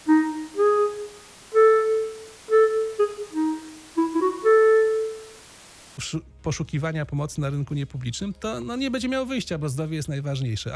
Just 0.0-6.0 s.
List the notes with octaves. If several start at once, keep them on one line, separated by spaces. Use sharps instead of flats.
D#4
G#4
A4
A4
G#4
D#4
E4
E4
F#4
A4